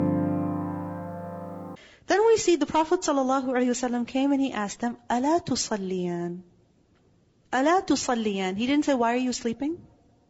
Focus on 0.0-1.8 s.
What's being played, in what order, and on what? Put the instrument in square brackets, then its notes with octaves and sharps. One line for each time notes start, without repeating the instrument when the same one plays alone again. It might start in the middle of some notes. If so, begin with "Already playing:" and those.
Already playing: [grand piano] G2 D3 F3 C4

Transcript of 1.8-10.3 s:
Then we see the Prophet ﷺ came and he asked them, أَلَا تُصَلِّيَانِ أَلَا تُصَلِّيَانِ He didn't say, why are you sleeping?